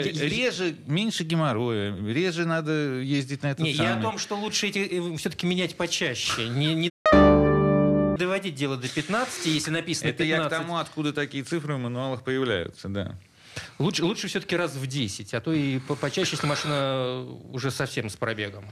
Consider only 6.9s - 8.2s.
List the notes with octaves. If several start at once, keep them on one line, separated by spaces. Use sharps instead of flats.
D#5
D2 D3 G3 D5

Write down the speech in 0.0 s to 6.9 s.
реже, я, меньше геморроя, реже надо ездить на это Не, самый. я о том, что лучше эти э, все-таки менять почаще. Не, не